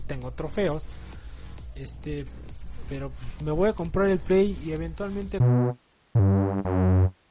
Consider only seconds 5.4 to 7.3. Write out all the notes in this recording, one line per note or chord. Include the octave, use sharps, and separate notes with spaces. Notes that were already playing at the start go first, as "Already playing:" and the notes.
Already playing: B2
A#2
G2
F#2